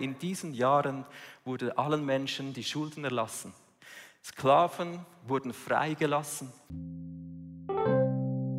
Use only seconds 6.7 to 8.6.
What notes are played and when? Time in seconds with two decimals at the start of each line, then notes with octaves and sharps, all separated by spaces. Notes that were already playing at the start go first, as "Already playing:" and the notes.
Already playing: E2 E3 C4
7.69 G4
7.77 A4
7.86 C3 G3 C4 C5